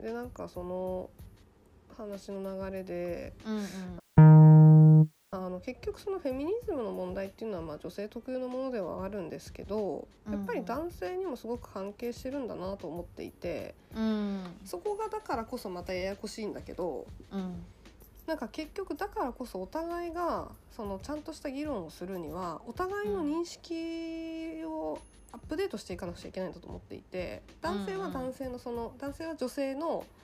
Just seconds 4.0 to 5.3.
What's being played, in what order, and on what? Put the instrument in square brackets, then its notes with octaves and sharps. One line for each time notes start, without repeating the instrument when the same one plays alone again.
[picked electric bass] D#3